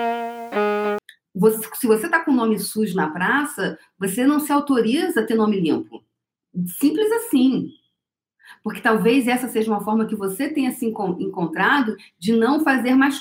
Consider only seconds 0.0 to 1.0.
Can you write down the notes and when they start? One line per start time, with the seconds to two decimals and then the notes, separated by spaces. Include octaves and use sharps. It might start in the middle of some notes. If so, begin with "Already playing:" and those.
Already playing: A#3
0.53 G#3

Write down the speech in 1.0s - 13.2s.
Você, se você está com nome sujo na praça, você não se autoriza a ter nome limpo. Simples assim. Porque talvez essa seja uma forma que você tenha se encontrado de não fazer mais